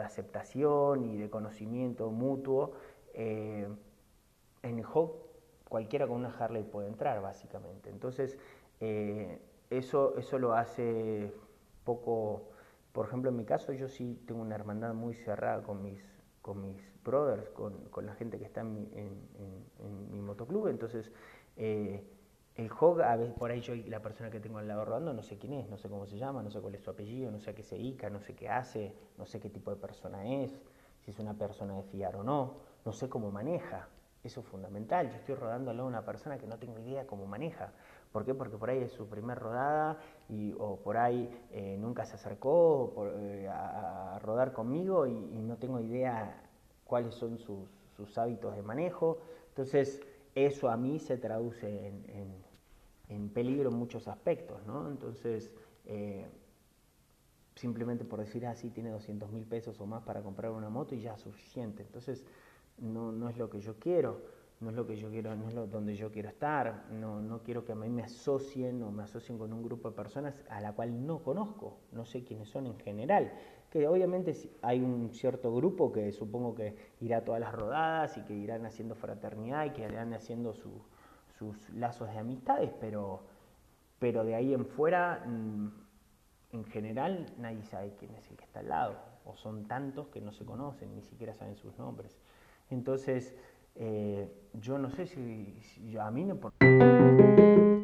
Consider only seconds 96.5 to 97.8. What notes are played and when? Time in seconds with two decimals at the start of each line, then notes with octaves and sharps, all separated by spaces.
96.61 C3 B6
96.80 B3
96.99 C3
97.19 G#3
97.38 G#3
97.56 G#3